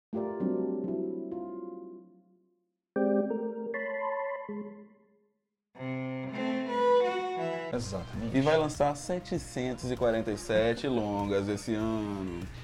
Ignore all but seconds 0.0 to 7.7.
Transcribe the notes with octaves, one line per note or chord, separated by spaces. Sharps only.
A3 F4 G4 A#4 D5
F#3 G3 C4 D4
F#3 E4
F4
G#3 C4 G4 D5 G5
A3 A#4
C#5 A5 B5 C6
G#3
C3
A3 C4
B4
F#4
E3 E5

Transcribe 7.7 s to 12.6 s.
Exatamente. E vai lançar 747 longas esse ano.